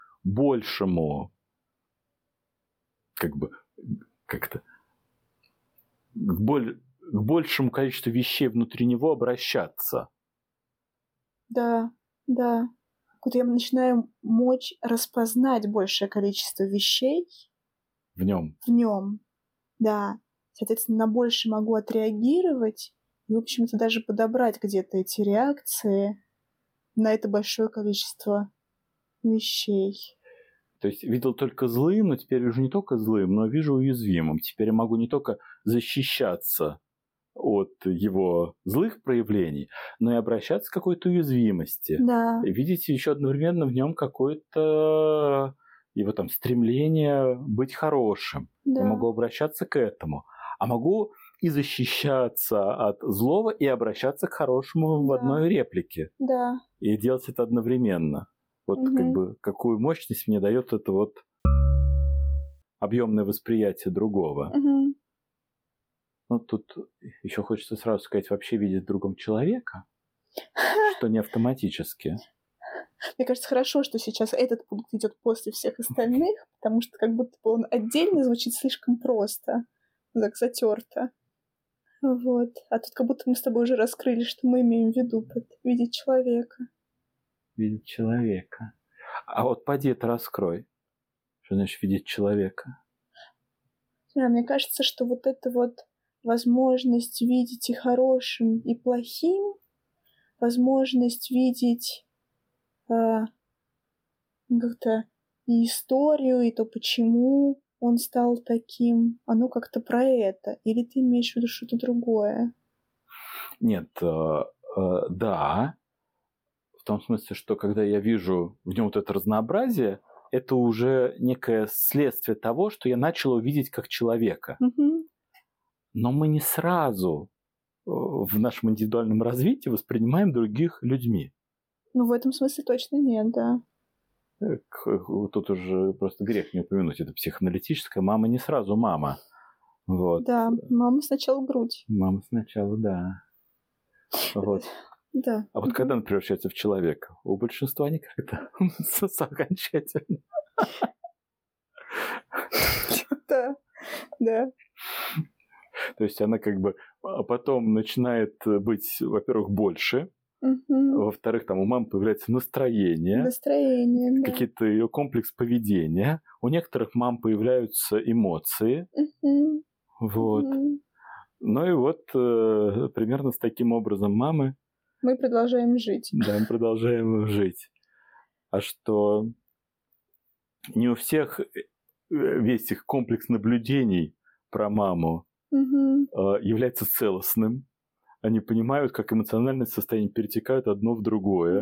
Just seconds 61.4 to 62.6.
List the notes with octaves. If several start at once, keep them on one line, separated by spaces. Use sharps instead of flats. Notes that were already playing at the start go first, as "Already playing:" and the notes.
C#2